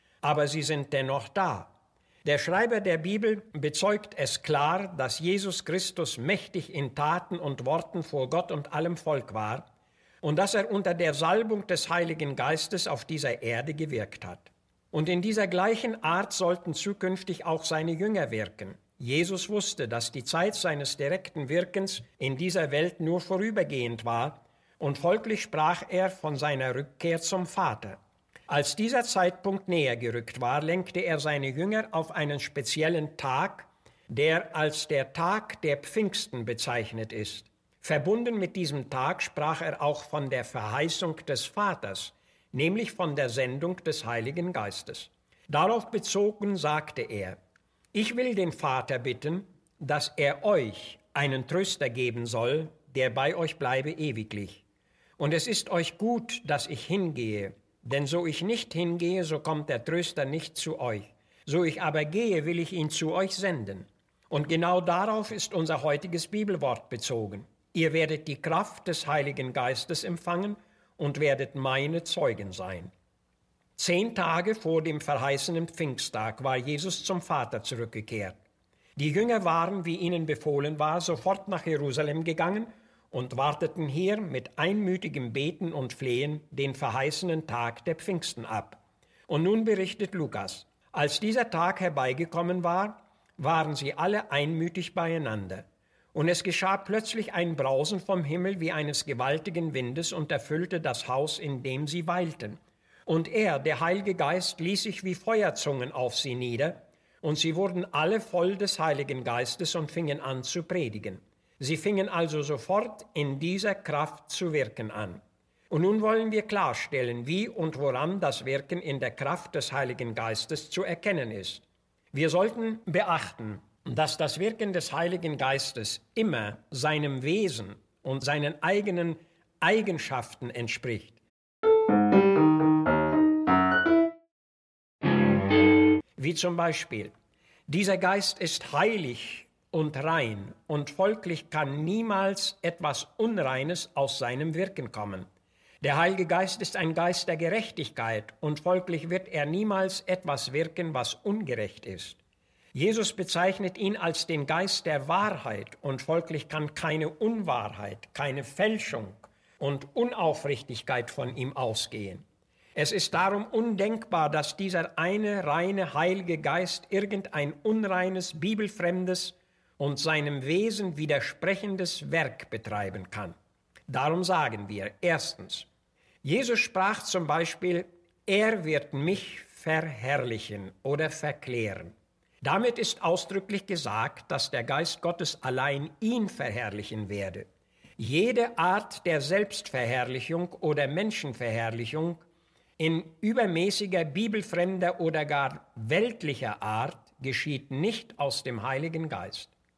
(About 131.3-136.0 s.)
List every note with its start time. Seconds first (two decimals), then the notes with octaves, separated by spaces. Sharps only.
131.63 A4
131.89 G#2
132.12 G3
132.36 D#3
132.60 D#3
132.86 D#2
133.12 D#4
133.47 F#2
133.71 F#6
133.86 E4
135.03 G2 C#3 F3 G#3
135.50 D#4 A4